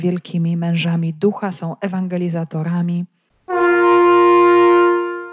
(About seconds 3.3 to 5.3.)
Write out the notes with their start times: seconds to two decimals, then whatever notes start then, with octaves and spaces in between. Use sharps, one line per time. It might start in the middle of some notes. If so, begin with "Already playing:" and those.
3.51 F4 A#4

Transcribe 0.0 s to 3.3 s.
wielkimi mężami ducha, są ewangelizatorami,